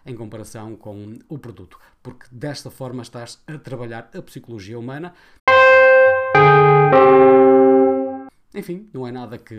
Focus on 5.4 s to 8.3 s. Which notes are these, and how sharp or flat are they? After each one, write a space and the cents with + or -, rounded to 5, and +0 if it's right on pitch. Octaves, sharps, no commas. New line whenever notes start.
C5 +0 G5 +0 C6 +0
D3 +5 G#4 -5 G5 +0
C4 +30 G4 +0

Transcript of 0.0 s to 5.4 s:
em comparação com o produto, porque desta forma estás a trabalhar a psicologia humana.